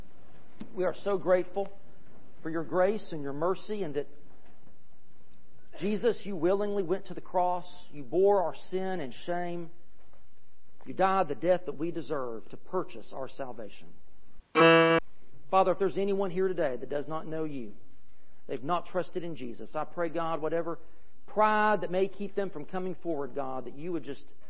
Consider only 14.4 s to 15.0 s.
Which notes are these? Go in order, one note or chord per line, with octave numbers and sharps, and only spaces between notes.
E3